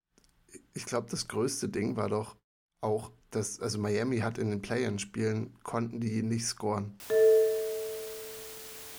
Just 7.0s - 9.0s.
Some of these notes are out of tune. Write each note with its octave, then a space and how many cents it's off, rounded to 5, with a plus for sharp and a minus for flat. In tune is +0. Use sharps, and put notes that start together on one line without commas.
A4 +0 D#5 +45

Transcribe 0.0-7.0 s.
Ich, glaube, das größte Ding war doch auch, dass, also Miami hat in den Play-In-Spielen, konnten die nicht scoren.